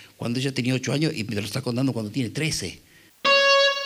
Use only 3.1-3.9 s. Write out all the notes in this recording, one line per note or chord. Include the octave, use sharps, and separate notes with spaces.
C#5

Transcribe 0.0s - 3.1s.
cuando ella tenía 8 años y me lo está contando cuando tiene 13.